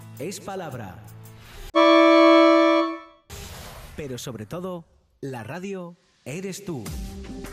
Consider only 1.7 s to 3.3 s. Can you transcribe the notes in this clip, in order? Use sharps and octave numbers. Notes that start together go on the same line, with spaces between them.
E4 D5 C#6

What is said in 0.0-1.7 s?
es palabra.